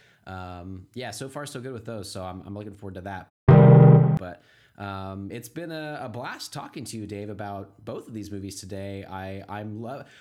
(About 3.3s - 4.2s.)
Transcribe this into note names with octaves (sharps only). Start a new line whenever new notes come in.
C3 D#3 G3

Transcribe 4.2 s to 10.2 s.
But um, it's been a, a, blast talking to you, Dave, about both of these movies today. I I'm love.